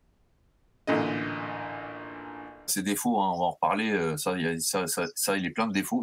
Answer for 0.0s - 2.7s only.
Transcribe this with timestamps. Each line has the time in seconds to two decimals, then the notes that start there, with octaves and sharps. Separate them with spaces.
0.87 A1 A#2 D3 D#5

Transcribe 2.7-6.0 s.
ses défauts. Hein, on va en reparler. euh, ça, il y a, ça, ça, ça, il est plein de défauts.